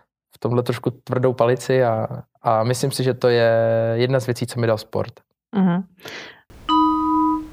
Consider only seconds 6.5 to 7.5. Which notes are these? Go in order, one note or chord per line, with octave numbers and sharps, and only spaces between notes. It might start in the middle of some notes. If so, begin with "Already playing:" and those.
D#4 B5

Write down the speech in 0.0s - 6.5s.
v tomhle trošku tvrdou palici a, a myslím si, že to je jedna z věcí, co mi dal sport. Uh-huh.